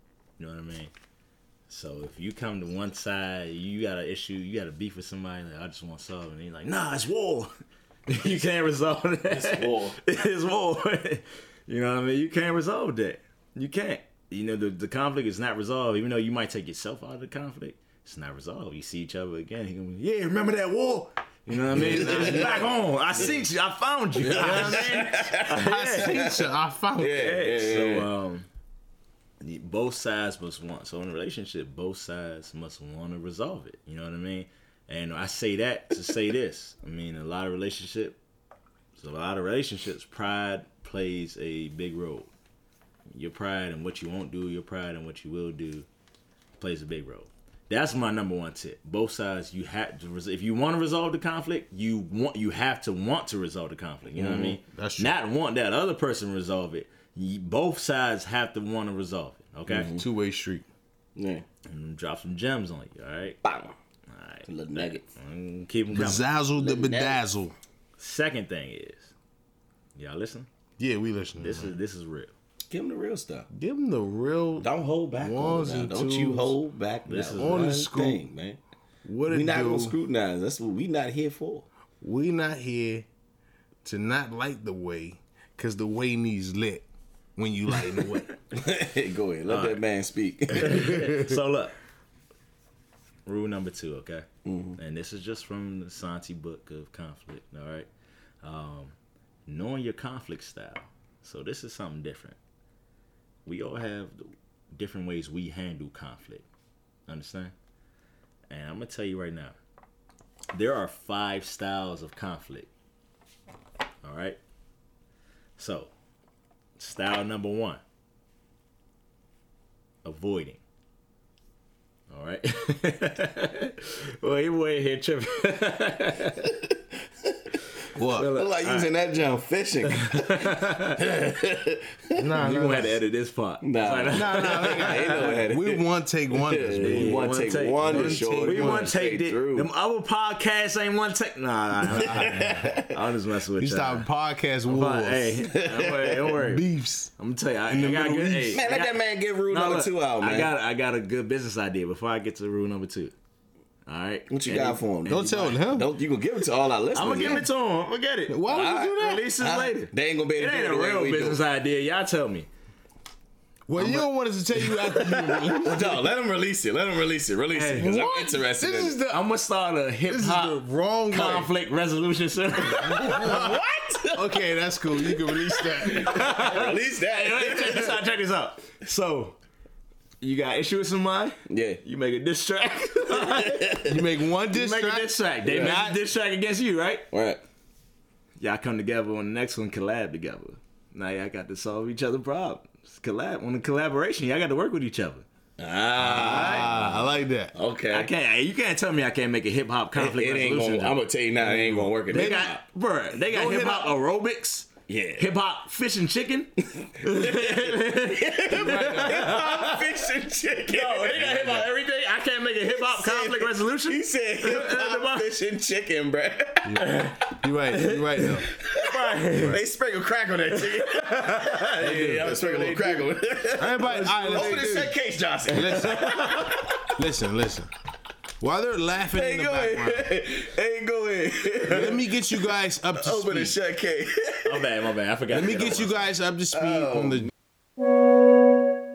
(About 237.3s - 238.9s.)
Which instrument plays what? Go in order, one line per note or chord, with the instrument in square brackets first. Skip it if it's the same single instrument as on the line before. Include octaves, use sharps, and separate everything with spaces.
[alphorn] B3 [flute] C#5